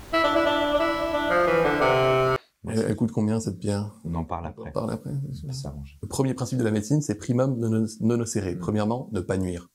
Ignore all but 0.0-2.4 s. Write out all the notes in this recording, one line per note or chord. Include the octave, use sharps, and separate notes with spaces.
E4
D4
E4
D4
D4
E4
D4
F3
E3
D3
C3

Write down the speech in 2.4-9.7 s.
Elle, coûte combien cette pierre On en parle après. On parle après. Le premier principe de la médecine, c'est primum non nocere. Mm. Premièrement, ne pas nuire.